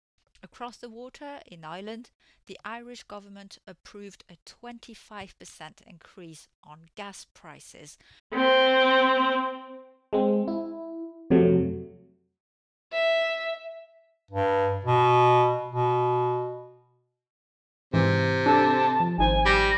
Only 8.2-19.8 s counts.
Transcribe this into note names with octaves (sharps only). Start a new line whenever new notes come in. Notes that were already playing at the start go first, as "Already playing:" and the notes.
C4
G#3 C4
E4
F2 C3 F#3 A3
E5
G2
B2
B2
G#2 C3 E3
D4 G4 A4 A5
F3
G#1 D#4 C5 G#5
G3 A#6